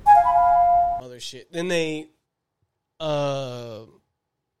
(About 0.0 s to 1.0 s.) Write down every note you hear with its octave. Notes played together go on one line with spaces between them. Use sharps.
G#5
F5
B5
F5